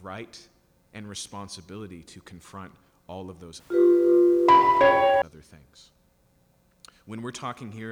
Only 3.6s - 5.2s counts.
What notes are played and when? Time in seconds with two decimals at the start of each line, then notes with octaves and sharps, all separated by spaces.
3.70 F4 G4 B4
4.48 B5
4.81 C#5 G5